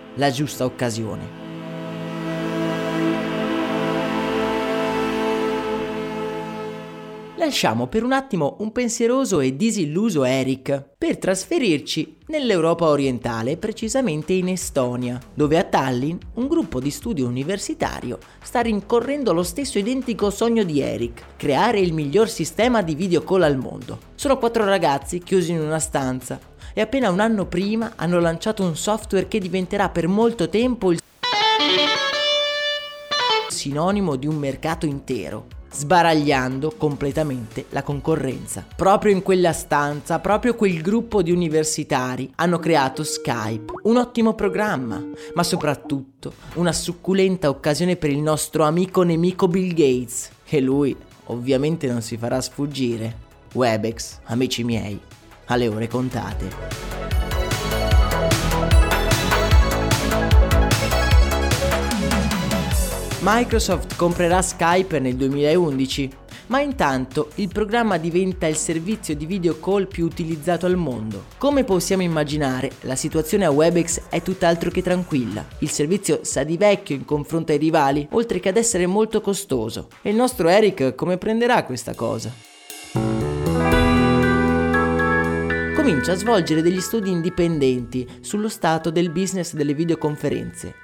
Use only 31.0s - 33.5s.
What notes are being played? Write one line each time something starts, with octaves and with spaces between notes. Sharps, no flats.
B4
G#4
A4
D4
F#3
D4
A4
C#5
D5
D5
B4
A4